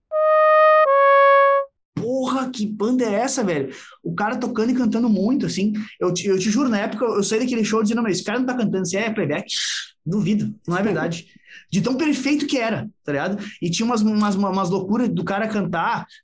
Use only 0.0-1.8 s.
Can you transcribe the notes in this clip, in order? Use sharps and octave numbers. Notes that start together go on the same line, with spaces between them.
D#5
C#5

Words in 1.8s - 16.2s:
porra, que banda é essa, velho? O cara tocando e cantando muito, assim. Eu te, eu te juro, na época eu saí daquele show dizendo, mas esse cara não tá cantando, isso é playback. Duvido, não é verdade. De tão perfeito que era, tá ligado? E tinha umas, umas, umas loucuras do cara cantar